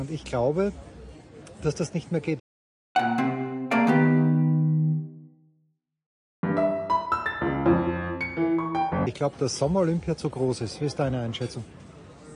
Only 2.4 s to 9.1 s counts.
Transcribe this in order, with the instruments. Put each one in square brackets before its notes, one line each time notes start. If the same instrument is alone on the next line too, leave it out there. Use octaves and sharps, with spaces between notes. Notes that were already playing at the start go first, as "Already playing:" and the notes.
[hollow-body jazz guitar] A#2 F#5
C3 C4
A3 A#3 G#4 D5 F5
D#3 B3 G4
[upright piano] G2
E5
B5
E6
A6
C#2
F2
C#7
E3
C#6
G5
F#1